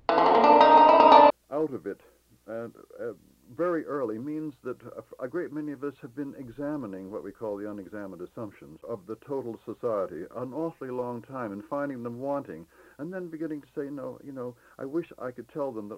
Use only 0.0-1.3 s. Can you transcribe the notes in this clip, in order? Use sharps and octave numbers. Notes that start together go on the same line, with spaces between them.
E3
F3
F#3
A#3
D4
D#4
D#4
E4
D#4
D4